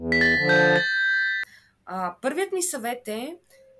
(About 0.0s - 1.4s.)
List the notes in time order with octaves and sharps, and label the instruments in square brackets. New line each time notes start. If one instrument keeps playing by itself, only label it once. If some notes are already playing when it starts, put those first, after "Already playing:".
Already playing: [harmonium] E2
[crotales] B6
A6
[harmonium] D3 F3
[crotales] G6
A6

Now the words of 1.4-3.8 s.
А, първият ми съвет е